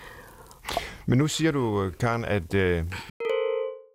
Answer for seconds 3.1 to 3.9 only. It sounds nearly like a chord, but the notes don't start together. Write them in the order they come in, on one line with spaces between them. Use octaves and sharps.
A#4 A4 C5